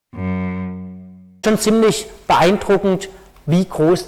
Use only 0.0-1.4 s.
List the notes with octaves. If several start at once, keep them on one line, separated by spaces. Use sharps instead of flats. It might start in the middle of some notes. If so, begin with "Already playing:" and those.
F#2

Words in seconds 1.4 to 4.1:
schon ziemlich beeindruckend, wie groß